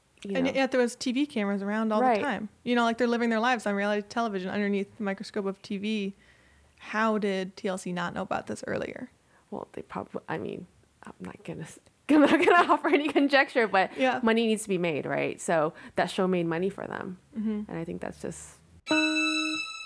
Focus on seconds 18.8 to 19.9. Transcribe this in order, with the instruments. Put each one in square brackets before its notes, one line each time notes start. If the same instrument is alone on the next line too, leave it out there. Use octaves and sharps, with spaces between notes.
[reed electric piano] D#4 F#6 [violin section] E6